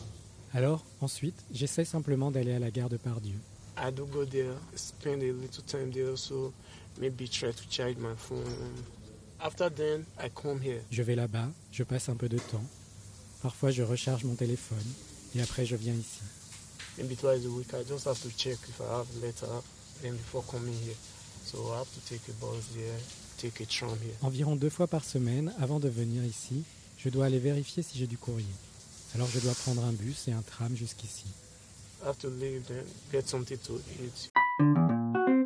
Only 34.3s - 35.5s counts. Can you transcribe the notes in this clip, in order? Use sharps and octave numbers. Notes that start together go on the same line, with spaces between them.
B5
D3
E2
A#2
F#4
C4